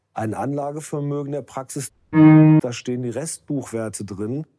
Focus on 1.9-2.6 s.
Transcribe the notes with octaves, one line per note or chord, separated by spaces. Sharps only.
D#3